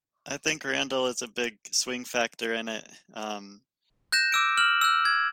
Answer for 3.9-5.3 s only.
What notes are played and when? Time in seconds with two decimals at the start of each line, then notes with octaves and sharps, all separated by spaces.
4.12 F#6 G6 A#6 E7
4.32 D6 E6 D7
4.57 F6 E7 F#7
4.81 E6 F#6
5.05 G#6